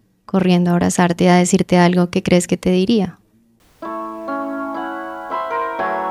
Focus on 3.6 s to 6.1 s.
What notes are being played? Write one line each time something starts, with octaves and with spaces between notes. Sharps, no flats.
A3 E4
C#4
E4 F#5
C5 E5 B5 C6
A#4 C5
F#3 A3 B4 G#5